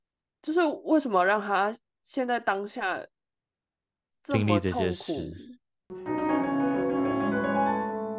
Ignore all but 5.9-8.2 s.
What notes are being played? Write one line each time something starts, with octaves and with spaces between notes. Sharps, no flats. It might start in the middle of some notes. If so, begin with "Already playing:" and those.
Already playing: F#3
B2 D#4
D#4
E3 C#4
C#4
C#3
B3
B3
F#3 C#4
C#4
A2
C#4
G#3 C#4
B4
G#3 C#5
G#5
A3 A5
A3